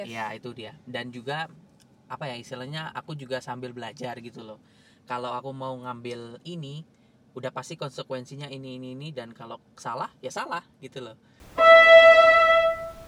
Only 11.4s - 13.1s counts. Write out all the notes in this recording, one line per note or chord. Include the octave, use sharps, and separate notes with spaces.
E5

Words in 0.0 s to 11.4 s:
Ya, itu dia. Dan juga apa ya istilahnya aku juga sambil belajar gitu loh. Kalau aku mau ngambil ini, udah pasti konsekuensinya ini ini ini dan kalau salah ya salah gitu loh.